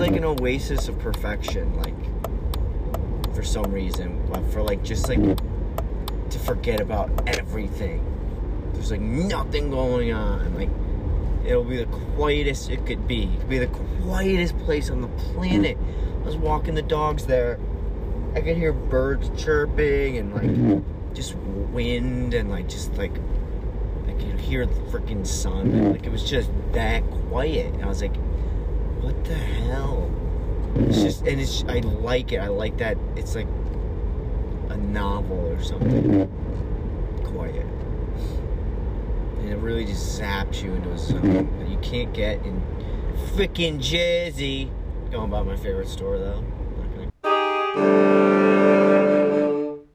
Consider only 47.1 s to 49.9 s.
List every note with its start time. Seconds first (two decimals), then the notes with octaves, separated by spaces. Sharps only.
47.24 D#4 G4 G#4
47.76 F2 A2 D3 G3